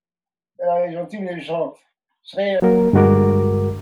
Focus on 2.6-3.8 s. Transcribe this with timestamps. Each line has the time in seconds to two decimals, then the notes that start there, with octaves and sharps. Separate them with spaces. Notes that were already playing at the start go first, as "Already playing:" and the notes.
2.62 F#3 A#3 A#4
2.93 G2 D3 G#3 F#4 A#4 D6